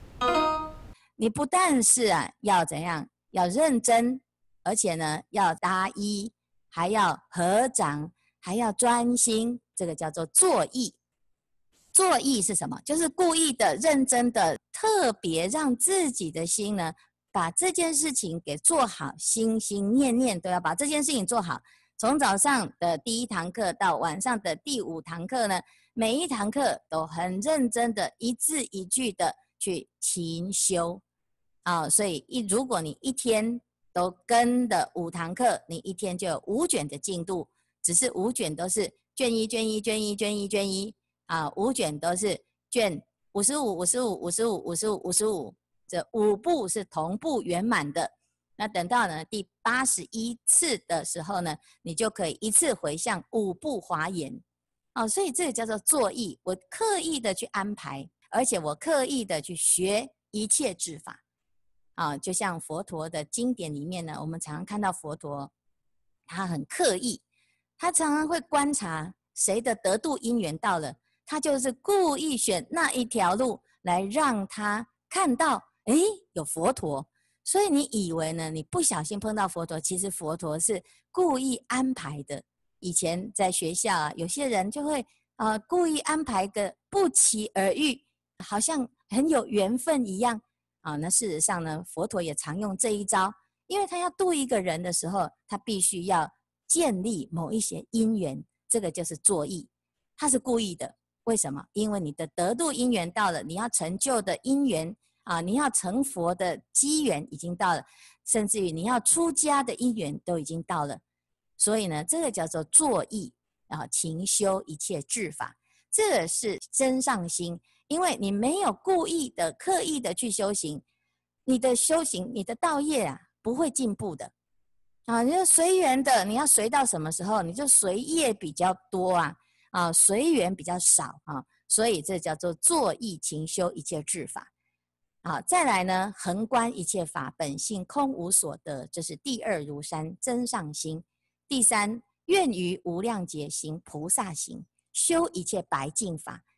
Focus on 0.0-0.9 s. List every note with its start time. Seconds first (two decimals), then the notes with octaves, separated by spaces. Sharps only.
0.21 B3
0.28 F4
0.35 D#4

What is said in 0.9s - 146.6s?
你不但是啊，要怎样？要认真，而且呢，要搭衣，还要合掌，还要专心。这个叫做作意，作意是什么？就是故意的、认真的、特别让自己的心呢，把这件事情给做好，心心念念都要把这件事情做好。从早上的第一堂课到晚上的第五堂课呢，每一堂课都很认真的，一字一句的去勤修啊。所以一如果你一天都跟的五堂课，你一天就有五卷的进度，只是五卷都是。卷一，卷一，卷一，卷一，卷一啊！五卷都是卷五十五，五十五，五十五，五十五，五十五，这五部是同步圆满的。那等到呢第八十一次的时候呢，你就可以一次回向五部华严啊！所以这个叫做作意，我刻意的去安排，而且我刻意的去学一切智法啊！就像佛陀的经典里面呢，我们常常看到佛陀，他很刻意。他常常会观察谁的得度因缘到了，他就是故意选那一条路来让他看到，诶，有佛陀。所以你以为呢？你不小心碰到佛陀，其实佛陀是故意安排的。以前在学校啊，有些人就会啊、故意安排个不期而遇，好像很有缘分一样啊。那事实上呢，佛陀也常用这一招，因为他要度一个人的时候，他必须要。建立某一些因缘，这个就是作意，他是故意的。为什么？因为你的得度因缘到了，你要成就的因缘啊，你要成佛的机缘已经到了，甚至于你要出家的因缘都已经到了。所以呢，这个叫做作意啊，勤修一切智法，这是真上心。因为你没有故意的、刻意的去修行，你的修行、你的道业啊，不会进步的。啊，你就随缘的，你要随到什么时候，你就随业比较多啊，啊，随缘比较少啊，所以这叫做作意勤修一切智法。好，再来呢，横观一切法本性空无所得，这是第二如山真上心。第三，愿于无量劫行菩萨行，修一切白净法。